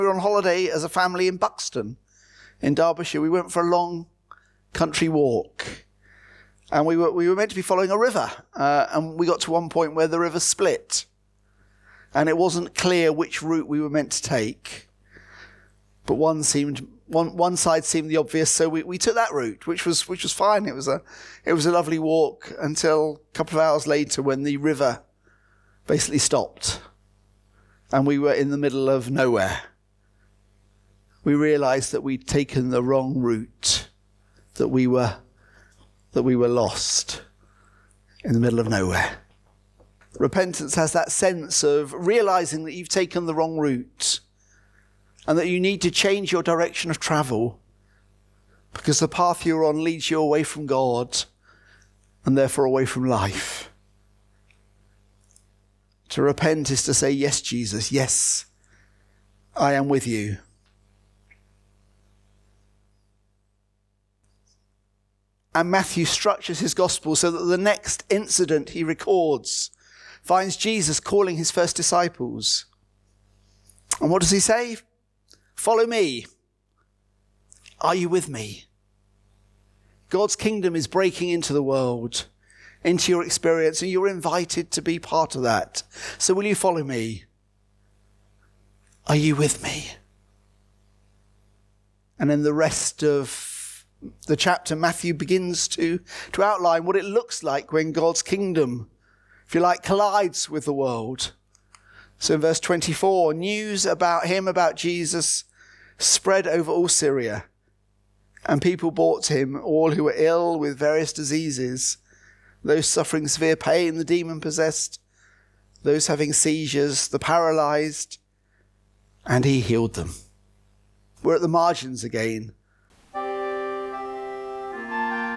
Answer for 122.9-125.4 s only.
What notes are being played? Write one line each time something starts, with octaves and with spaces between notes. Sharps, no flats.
C4 G4 D5
C4 G4 E5
A#3 F4
A5
G5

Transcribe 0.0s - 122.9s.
were on holiday as a family in Buxton in Derbyshire. We went for a long country walk. And we were, we were meant to be following a river. Uh, and we got to one point where the river split. And it wasn't clear which route we were meant to take. But one seemed, one, one side seemed the obvious, so we, we took that route, which was, which was fine. It was a, it was a lovely walk until a couple of hours later when the river basically stopped and we were in the middle of nowhere. We realized that we'd taken the wrong route, that we were, that we were lost in the middle of nowhere. Repentance has that sense of realizing that you've taken the wrong route and that you need to change your direction of travel because the path you're on leads you away from God and therefore away from life. To repent is to say, Yes, Jesus, yes, I am with you. And Matthew structures his gospel so that the next incident he records finds Jesus calling his first disciples. And what does he say? Follow me. Are you with me? God's kingdom is breaking into the world into your experience and you're invited to be part of that. So will you follow me? Are you with me? And in the rest of the chapter, Matthew begins to, to outline what it looks like when God's kingdom, if you like, collides with the world. So in verse 24, news about him, about Jesus, spread over all Syria. And people brought him all who were ill with various diseases, those suffering severe pain, the demon possessed, those having seizures, the paralyzed, and he healed them. We're at the margins again,